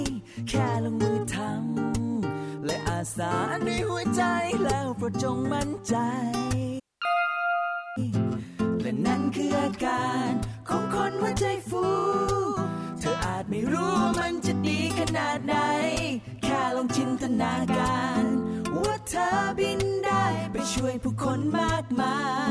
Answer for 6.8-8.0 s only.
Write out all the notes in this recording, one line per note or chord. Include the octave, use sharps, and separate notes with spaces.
F5 D#6 F6